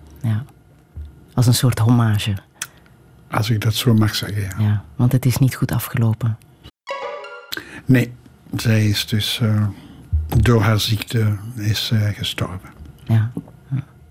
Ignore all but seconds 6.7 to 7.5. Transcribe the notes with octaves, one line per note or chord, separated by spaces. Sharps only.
C#5 B5 C#6
G#4 B4 D5
F6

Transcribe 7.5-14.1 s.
Nee, zij is dus uh, door haar ziekte is, uh, gestorven. Ja.